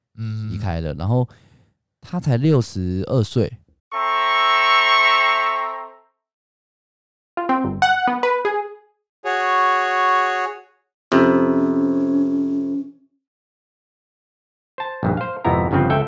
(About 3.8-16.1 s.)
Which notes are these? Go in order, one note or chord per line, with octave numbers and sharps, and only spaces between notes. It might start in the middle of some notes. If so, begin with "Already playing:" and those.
C4 A4 E5 A#5 C#6
F4
C4
G1
F#5
B3
B4
G#4
F#4 G#4 C#5
F2 C3 C#4
C5 A5
A#1 G2 D#3
C5 F5
G#1 F2 C3 B3 E4 A#5
G1 G2 C#3 F3 C4 B4
C#2 A4 E5 G5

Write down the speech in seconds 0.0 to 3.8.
嗯，离开了，然后她才六十二岁，